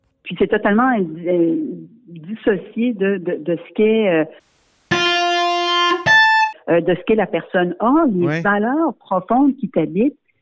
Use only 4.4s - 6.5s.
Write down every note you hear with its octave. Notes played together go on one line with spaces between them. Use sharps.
F4
A5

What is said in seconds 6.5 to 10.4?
euh, de ce qu'est la personne. Or, les Ouais. valeurs profondes qui t'habitent